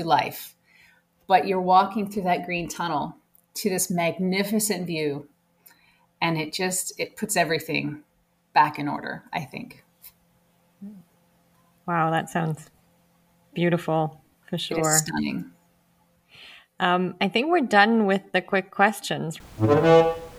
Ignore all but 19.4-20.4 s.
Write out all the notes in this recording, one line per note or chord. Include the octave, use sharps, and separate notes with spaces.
A2
D3
D#3
E3